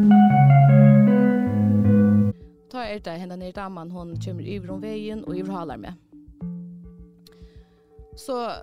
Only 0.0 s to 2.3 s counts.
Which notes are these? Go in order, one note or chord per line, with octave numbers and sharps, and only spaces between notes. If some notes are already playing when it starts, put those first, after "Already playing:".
Already playing: G#3
F#5
C#3 F#5
F5
G#3 C#5
B3 B4
G#2
G#2 B4